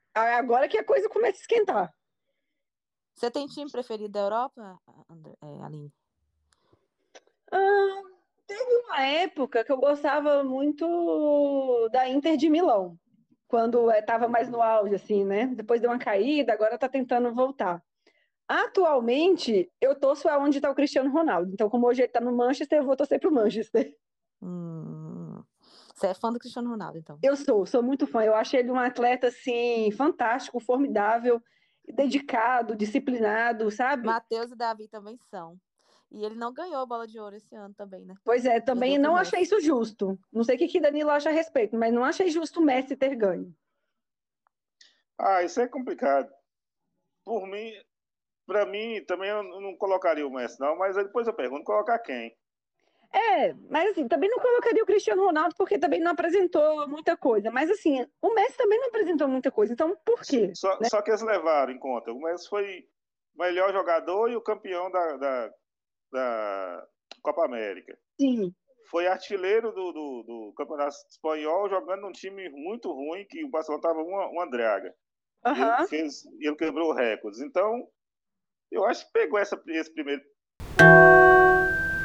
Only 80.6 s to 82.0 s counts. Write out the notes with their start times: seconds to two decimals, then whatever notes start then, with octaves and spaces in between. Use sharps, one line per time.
80.79 E3 F#4 G6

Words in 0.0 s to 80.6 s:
agora que a coisa começa a esquentar. Você tem time preferido da Europa, André, é, Aline? Ah, Teve uma época que eu gostava muito da Inter de Milão, quando estava mais no auge, assim, né? Depois deu uma caída, agora está tentando voltar. Atualmente, eu torço aonde está o Cristiano Ronaldo. Então, como hoje ele está no Manchester, eu vou torcer para o Manchester. Hum. Você é fã do Cristiano Ronaldo, então? Eu sou, sou muito fã. Eu acho ele um atleta, assim, fantástico, formidável, dedicado, disciplinado, sabe? Matheus e Davi também são. E ele não ganhou a bola de ouro esse ano também, né? Pois é, também Perdeu não pro achei isso justo. Não sei o que que Danilo acha a respeito, mas não achei justo o Messi ter ganho. Ah, isso é complicado. Por mim, pra mim, também eu não colocaria o Messi, não, mas aí depois eu pergunto, colocar quem? É, mas assim, também não colocaria o Cristiano Ronaldo porque também não apresentou muita coisa. Mas assim, o Messi também não apresentou muita coisa. Então, por quê? Só, né? só que eles levaram em conta. O Messi foi o melhor jogador e o campeão da, da, da Copa América. Sim, Foi artilheiro do, do, do Campeonato Espanhol, jogando num time muito ruim, que o Barcelona estava uma, uma draga. aham. Ele, fez, ele quebrou recordes. Então, eu acho que pegou essa, esse primeiro